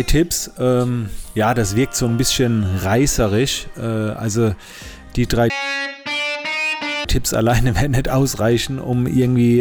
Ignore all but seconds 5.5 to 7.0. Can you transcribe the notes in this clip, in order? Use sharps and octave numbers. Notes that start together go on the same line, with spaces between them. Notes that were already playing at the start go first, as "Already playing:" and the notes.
Already playing: C#4
D4
D#4
D4